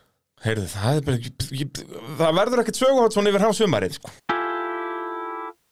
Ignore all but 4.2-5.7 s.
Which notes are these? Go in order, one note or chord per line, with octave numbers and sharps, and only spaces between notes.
E4 F4 G4 A4 G#5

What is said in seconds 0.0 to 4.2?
Heyrðu, það er bara Það verður ekkert söguhótt svona yfir hásumarið sko.